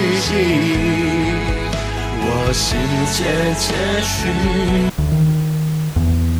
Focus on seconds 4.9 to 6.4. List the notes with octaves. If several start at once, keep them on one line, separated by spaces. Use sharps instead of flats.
D2
D#3
E2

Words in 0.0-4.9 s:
膝，我心切切寻